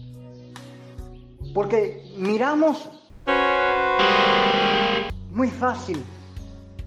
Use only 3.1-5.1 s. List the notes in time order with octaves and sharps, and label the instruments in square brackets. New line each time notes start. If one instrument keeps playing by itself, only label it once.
[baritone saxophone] C#4 [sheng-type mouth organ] F#4 B4 C5
[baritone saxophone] G3 [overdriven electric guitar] G#3 A#3